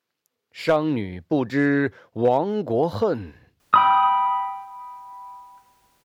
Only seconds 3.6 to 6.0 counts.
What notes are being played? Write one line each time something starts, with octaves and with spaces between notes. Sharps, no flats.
G5 B5 D#6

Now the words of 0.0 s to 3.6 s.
商女不知亡国恨，